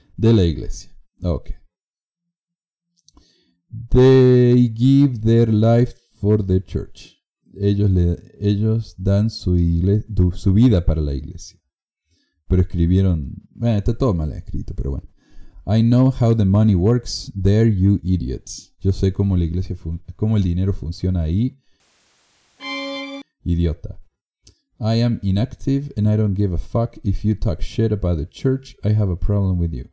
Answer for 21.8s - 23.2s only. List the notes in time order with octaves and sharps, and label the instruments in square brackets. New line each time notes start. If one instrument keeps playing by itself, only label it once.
[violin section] C#4 D6 [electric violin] C6